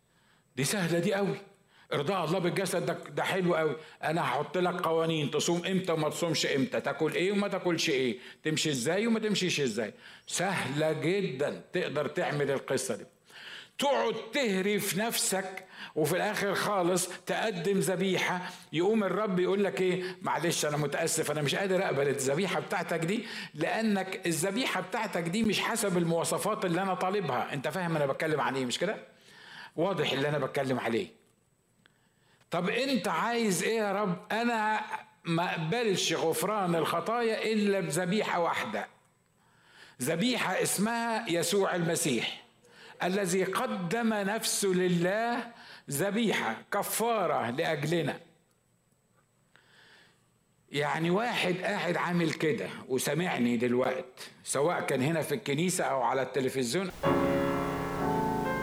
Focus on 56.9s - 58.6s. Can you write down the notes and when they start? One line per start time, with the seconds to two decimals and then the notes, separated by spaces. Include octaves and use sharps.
57.03 G1 F2 C#3 C#5
57.99 E2 C#3 F#3 A3
58.45 C5